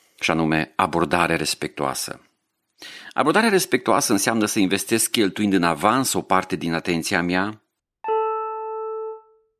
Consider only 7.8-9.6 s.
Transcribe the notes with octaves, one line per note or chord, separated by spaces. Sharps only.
A4 A5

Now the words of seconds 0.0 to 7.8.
și anume abordare respectoasă. Abordarea respectoasă înseamnă să investesc cheltuind în avans o parte din atenția mea.